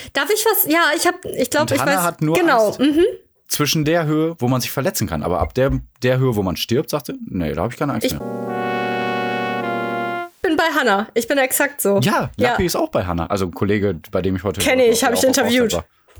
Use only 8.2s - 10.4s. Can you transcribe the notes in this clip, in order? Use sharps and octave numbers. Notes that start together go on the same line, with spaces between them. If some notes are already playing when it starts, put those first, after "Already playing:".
Already playing: B2 G3 A#3 C#4
F#4
F4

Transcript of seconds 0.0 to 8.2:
Darf ich was? Ja, ich habe, ich glaube, ich Hannah weiß. hat nur genau. Angst. Mhm. Zwischen der Höhe, wo man sich verletzen kann, aber ab der, der Höhe, wo man stirbt, sagte, nee, da habe ich keine Angst Ich mehr.